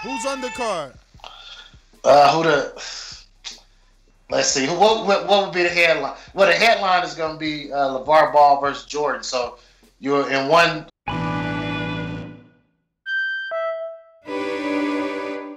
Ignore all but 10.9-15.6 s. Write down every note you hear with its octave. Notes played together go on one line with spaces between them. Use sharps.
A1 B2 E3 D4 B4 G#5 B5 D6
G6
E5
D4 D#4 G4 B4 C#5 D5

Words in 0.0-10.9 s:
Who's undercard? Uh, who the? Let's see. What, what what would be the headline? Well, the headline is going to be uh, LaVar Ball versus Jordan. So you're in one.